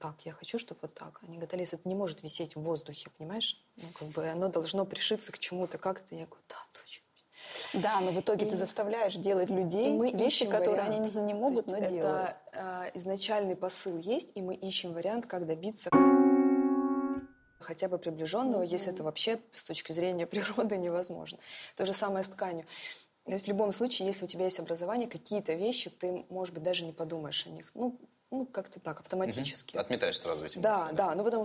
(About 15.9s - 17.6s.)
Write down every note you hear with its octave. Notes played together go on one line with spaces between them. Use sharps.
C4 C#4 F#4 C#6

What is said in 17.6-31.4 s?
хотя бы приближенного, если это вообще с точки зрения природы невозможно. То же самое с тканью. То есть в любом случае, если у тебя есть образование, какие-то вещи ты, может быть, даже не подумаешь о них. Ну, ну как-то так, автоматически. Отметаешь сразу эти Да, мысли, да, ну потому